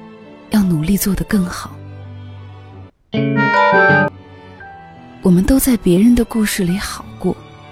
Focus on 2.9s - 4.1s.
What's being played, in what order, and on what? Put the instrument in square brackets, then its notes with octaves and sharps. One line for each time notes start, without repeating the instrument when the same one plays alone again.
[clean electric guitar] C#3 A3
[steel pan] G#3 [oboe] A#4
[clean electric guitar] B4 [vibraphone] D5 A5
[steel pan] F#3 G4 A4 [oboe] G5
[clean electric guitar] G2 F#3 G3 [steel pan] D3 G#4